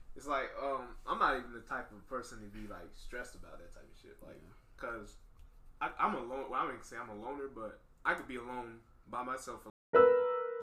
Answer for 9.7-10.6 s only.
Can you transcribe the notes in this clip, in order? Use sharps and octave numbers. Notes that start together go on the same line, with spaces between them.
A#4 B4 E6